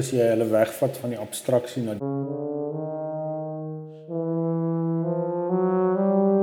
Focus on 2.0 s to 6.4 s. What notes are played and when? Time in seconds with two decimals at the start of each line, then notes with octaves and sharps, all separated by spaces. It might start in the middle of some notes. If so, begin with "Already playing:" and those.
Already playing: C#3
2.25 D3
2.72 D#3
4.11 E3
5.04 F3
5.50 F#3
5.96 G3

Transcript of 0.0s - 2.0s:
as jy hulle wegvat van die abstraksie na